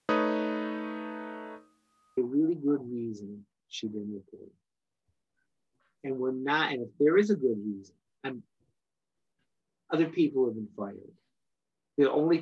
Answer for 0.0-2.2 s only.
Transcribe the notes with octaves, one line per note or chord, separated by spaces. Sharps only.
A3 D#4 B4 C#5 D#6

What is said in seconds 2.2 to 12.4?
a really good reason she didn't report. And we're not, and if there is a good reason, I'm, other people have been fired. The only